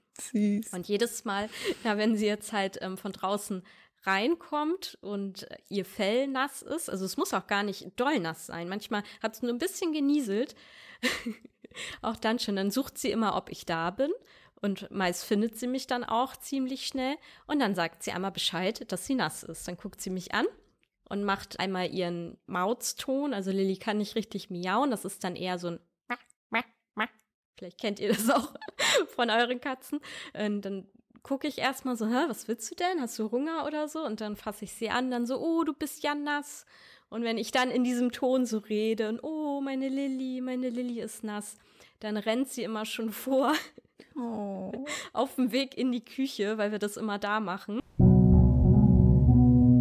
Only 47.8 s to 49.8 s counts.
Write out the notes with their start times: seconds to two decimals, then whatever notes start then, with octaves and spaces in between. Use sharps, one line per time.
47.99 C#2 B2 F#3
48.32 C#2 B2
48.63 C#2 B2 F#3
48.74 G#3
48.84 F#3
48.96 C#2 B2
49.28 C#2 B2 B3
49.61 B2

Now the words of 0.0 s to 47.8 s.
Süß. Und jedes Mal, ja, wenn sie jetzt halt ähm, von draußen reinkommt und ihr Fell nass ist, also es muss auch gar nicht doll nass sein. Manchmal hat es nur ein bisschen genieselt. auch dann schon. Dann sucht sie immer, ob ich da bin. Und meist findet sie mich dann auch ziemlich schnell. Und dann sagt sie einmal Bescheid, dass sie nass ist. Dann guckt sie mich an und macht einmal ihren Mauzton. Also Lilly kann nicht richtig miauen. Das ist dann eher so ein Vielleicht kennt ihr das auch von euren Katzen. Und dann gucke ich erstmal so, hä, was willst du denn? Hast du Hunger oder so? Und dann fasse ich sie an, dann so, oh, du bist ja nass. Und wenn ich dann in diesem Ton so rede und oh, meine Lilly, meine Lilly ist nass, dann rennt sie immer schon vor oh. auf dem Weg in die Küche, weil wir das immer da machen.